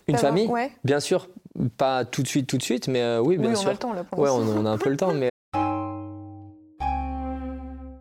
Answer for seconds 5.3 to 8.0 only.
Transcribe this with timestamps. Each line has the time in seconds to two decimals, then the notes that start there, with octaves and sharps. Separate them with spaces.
5.54 G2 D#4 C#5 G5 G#5 C6 E6
6.80 C#2 C4 G5 G#5 C#6